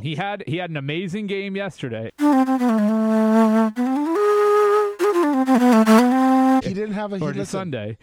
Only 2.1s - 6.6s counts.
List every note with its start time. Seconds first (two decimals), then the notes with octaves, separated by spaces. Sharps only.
2.20 D4
2.33 C4
2.46 C4
2.59 B3
2.69 A3
2.78 G#3
2.89 A3
3.76 B3
3.86 C4
3.96 D4
4.06 E4
4.16 G#4
5.00 F4
5.04 G#4
5.14 F4
5.23 D4
5.34 C4
5.46 C4
5.55 A3
5.59 B3
5.73 A3
5.86 A3
5.99 B3
6.12 C4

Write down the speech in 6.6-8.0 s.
He didn't have a he, listen, Sunday.